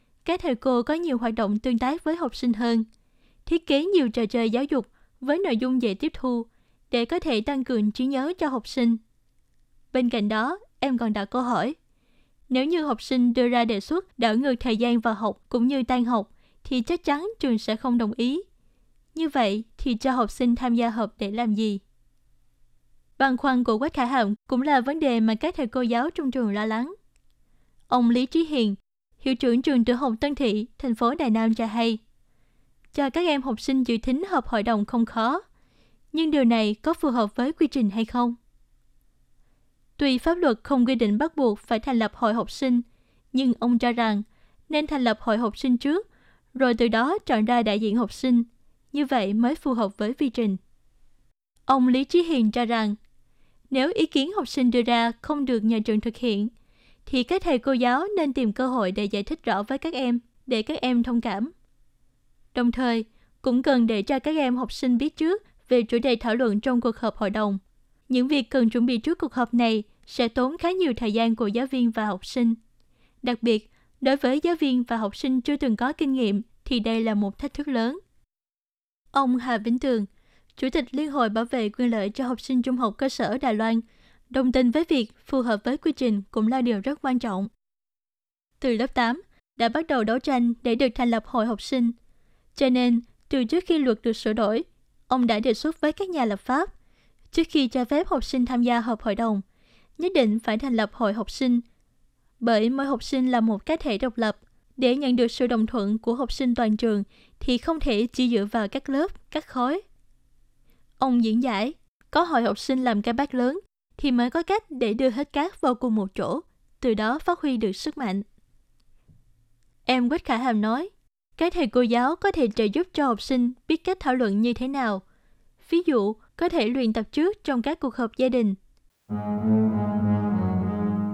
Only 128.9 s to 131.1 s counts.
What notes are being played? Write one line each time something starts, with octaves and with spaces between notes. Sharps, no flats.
G#2 G#3
A2 A3
G#2 G#3
G#2 G#3
F#2 F#3
G#2 G#3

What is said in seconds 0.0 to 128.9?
các thầy cô có nhiều hoạt động tương tác với học sinh hơn, thiết kế nhiều trò chơi giáo dục với nội dung dễ tiếp thu để có thể tăng cường trí nhớ cho học sinh. Bên cạnh đó, em còn đặt câu hỏi. Nếu như học sinh đưa ra đề xuất đảo ngược thời gian vào học cũng như tan học, thì chắc chắn trường sẽ không đồng ý. Như vậy thì cho học sinh tham gia họp để làm gì? Băn khoăn của Quách Khả Hàm cũng là vấn đề mà các thầy cô giáo trong trường lo lắng. Ông Lý Trí Hiền, hiệu trưởng trường tiểu học Tân Thị, thành phố Đài Nam cho hay, cho các em học sinh dự thính họp hội đồng không khó, nhưng điều này có phù hợp với quy trình hay không? Tuy pháp luật không quy định bắt buộc phải thành lập hội học sinh, nhưng ông cho rằng nên thành lập hội học sinh trước, rồi từ đó chọn ra đại diện học sinh, như vậy mới phù hợp với quy trình. Ông Lý Trí Hiền cho rằng, nếu ý kiến học sinh đưa ra không được nhà trường thực hiện, thì các thầy cô giáo nên tìm cơ hội để giải thích rõ với các em, để các em thông cảm. Đồng thời, cũng cần để cho các em học sinh biết trước về chủ đề thảo luận trong cuộc họp hội đồng. Những việc cần chuẩn bị trước cuộc họp này sẽ tốn khá nhiều thời gian của giáo viên và học sinh. Đặc biệt, đối với giáo viên và học sinh chưa từng có kinh nghiệm thì đây là một thách thức lớn. Ông Hà Vĩnh Tường, Chủ tịch Liên hội Bảo vệ quyền lợi cho học sinh trung học cơ sở Đài Loan, đồng tình với việc phù hợp với quy trình cũng là điều rất quan trọng. Từ lớp 8, đã bắt đầu đấu tranh để được thành lập hội học sinh. Cho nên, từ trước khi luật được sửa đổi, ông đã đề xuất với các nhà lập pháp, trước khi cho phép học sinh tham gia họp hội đồng, nhất định phải thành lập hội học sinh. Bởi mỗi học sinh là một cá thể độc lập, để nhận được sự đồng thuận của học sinh toàn trường thì không thể chỉ dựa vào các lớp, các khối. Ông diễn giải, có hội học sinh làm cái bát lớn thì mới có cách để đưa hết cát vào cùng một chỗ, từ đó phát huy được sức mạnh. Em Quách Khả Hàm nói, các thầy cô giáo có thể trợ giúp cho học sinh biết cách thảo luận như thế nào. Ví dụ, có thể luyện tập trước trong các cuộc họp gia đình.